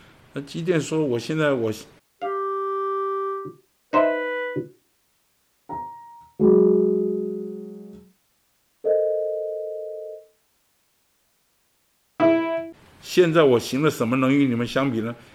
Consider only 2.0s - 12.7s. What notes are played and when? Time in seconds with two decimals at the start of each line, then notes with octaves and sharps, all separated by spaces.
2.22 G4 F5
3.93 D#4 B4 C5 E5
5.69 A#5
6.39 F#3 G#3
8.84 A4 A#4 C5 D#5
12.20 E4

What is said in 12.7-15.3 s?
现在我行了什么能与你们相比呢？